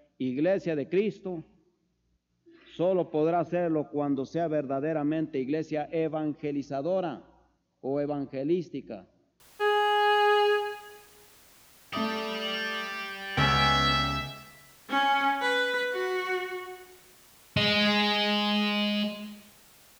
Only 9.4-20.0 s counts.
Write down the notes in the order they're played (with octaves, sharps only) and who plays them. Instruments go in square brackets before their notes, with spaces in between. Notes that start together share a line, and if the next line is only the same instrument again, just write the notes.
[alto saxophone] G#4
[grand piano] A3 E5 D#6 [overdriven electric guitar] G4 D5
[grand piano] C#2 G#5 [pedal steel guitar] B3 C#4 G5 [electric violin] E5
[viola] C#4
B4
F#4
[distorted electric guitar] G#3 D#5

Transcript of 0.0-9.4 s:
iglesia de Cristo, solo podrá hacerlo cuando sea verdaderamente iglesia evangelizadora o evangelística,